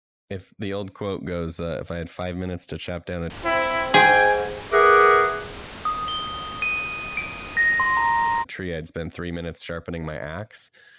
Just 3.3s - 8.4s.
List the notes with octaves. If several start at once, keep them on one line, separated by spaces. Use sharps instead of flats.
C4 E4
G#2 G#4 G5 G#5
G#4 A#4 B4 E5 F#5 D6
D#6
G7
D#7
D7
A#6
C6
A#5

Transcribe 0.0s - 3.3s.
If the old quote goes, uh, if I had five minutes to chop down a